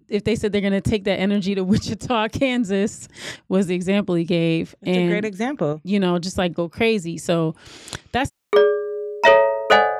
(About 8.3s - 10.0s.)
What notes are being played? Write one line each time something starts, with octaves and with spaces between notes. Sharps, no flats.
G#4 D5
A4 C#5 E5 A#5
A4 C5 D5 D#5 F#5 G#5